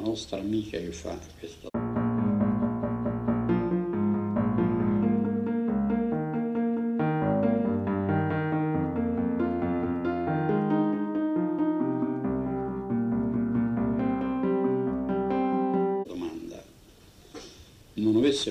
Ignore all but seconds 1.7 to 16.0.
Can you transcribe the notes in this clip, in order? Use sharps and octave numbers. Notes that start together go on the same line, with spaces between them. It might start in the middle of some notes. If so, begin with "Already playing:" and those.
A#1
A#1
G#2
A#1
A#1
A#1
A#1
A#1
F3
F3
G#2
G#2
A#1
F3
G#2
A#3
A#3
A#3
C#2
A#3
D#3
A#3
A#3
A#3
D#3
G#1
A#3
G2
G2
D#3
D#3
D#3
F2
A#3
F2
F4
F2
F2
F4
D#3
G#3
D#4
D#4
D#4
F3
D#4
C3
C3
C2
G3
G3
A#2
C2
A#2
A#2
C2
C4
C4
G3
C3
C2
G3
C4
G3
G3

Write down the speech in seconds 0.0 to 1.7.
nostra amica che fa questa